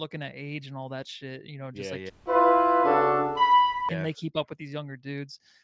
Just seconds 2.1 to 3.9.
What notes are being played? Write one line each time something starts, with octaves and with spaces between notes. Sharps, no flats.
E4 F4 B4
C#3 D4 F#4 A4
B5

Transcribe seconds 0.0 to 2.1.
looking at age and all that shit. You know, just Yeah, like yeah.